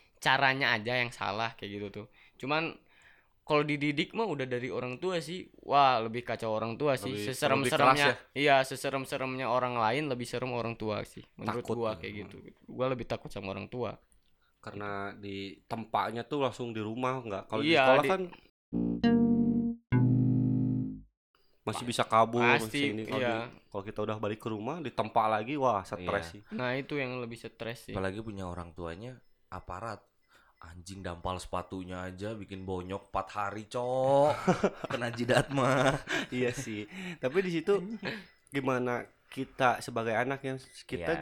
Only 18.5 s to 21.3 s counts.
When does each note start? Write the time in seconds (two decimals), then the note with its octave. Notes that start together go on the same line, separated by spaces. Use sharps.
18.73 A#1
19.04 G1 A#3
19.92 G#1 B2